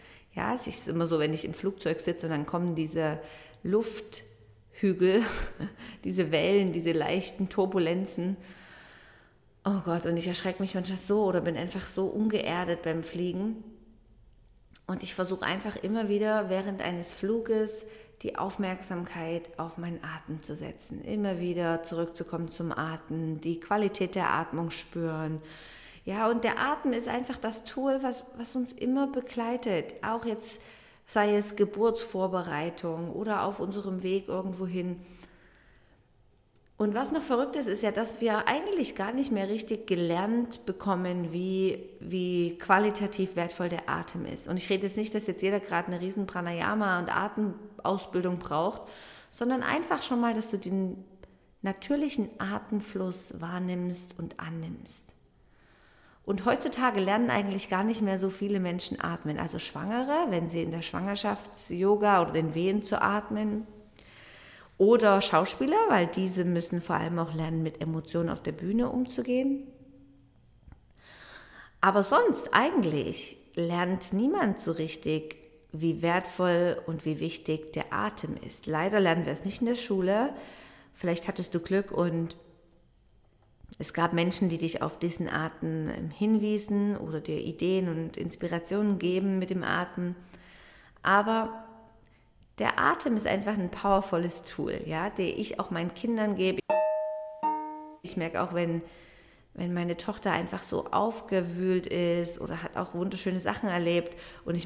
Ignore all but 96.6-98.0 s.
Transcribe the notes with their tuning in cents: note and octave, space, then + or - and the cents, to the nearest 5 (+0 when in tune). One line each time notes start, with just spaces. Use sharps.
D#5 +0 A5 +0
D#4 -25 A4 +0 A#5 -25